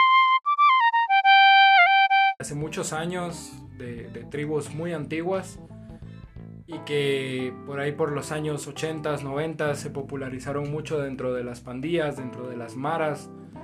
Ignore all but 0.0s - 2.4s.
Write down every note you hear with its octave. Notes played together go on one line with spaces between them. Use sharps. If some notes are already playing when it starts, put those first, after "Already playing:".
Already playing: C6
D6
D6
C6
A#5
A#5
G5
G5
F5
G5
G5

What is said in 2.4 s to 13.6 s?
hace muchos años de, de tribus muy antiguas y que por ahí por los años 80, 90 se popularizaron mucho dentro de las pandillas, dentro de las maras,